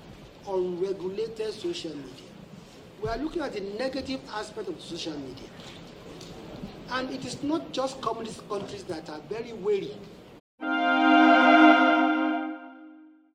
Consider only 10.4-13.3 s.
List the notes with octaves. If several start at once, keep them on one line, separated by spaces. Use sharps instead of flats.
C4 D#4 F5 G5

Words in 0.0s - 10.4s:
unregulated social media. We are looking at the negative aspect of social media. And it is not just communist countries that are very wary